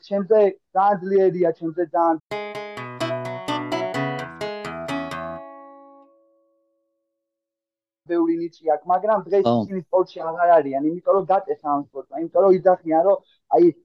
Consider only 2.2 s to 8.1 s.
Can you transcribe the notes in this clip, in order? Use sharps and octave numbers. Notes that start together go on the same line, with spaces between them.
G#3
G#3
B2
B2 E4
F#3
B2 D4
F#3 E4
C#3 B3
E2
G#3
E2
E2 C#4
E2